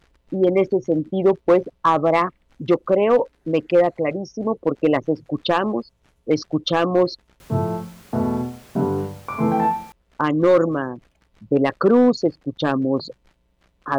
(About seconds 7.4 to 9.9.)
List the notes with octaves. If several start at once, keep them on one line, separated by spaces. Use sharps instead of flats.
A2 F3 A3
E2 B2 A3
G2 D3 G3
D6
F2 E3 A3 C6
G5
A5